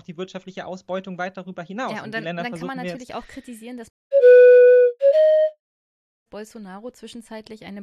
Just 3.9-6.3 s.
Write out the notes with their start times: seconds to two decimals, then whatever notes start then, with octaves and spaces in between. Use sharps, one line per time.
4.11 C#5
4.20 B4
5.01 C#5
5.12 D#5